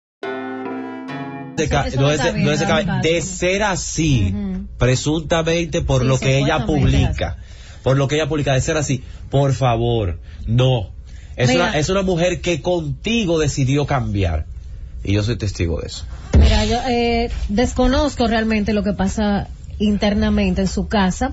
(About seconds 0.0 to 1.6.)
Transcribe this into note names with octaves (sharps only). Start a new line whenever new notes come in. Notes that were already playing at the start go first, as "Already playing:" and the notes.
A2 C4 G4
C4 E4
G2 C#3 E3